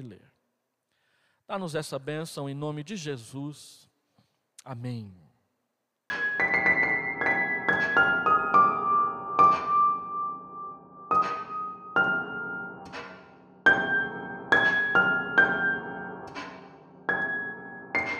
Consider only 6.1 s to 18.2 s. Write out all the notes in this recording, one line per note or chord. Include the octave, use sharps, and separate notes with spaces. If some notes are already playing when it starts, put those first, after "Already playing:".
Already playing: G#6
B6
C7
B6
C7
G#6
B6
G#6
F6
D#6
D6
D6
D#6
F6
G6
G#6
F6
G6
G#6
C7